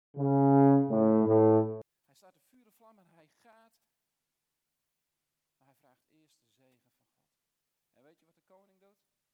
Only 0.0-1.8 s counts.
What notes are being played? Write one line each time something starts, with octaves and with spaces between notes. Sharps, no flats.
C#3
A2
A2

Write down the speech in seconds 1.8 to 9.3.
Hij staat de vuren vlam en hij gaat. Maar hij vraagt eerst de zegen van God. En weet je wat de koning doet?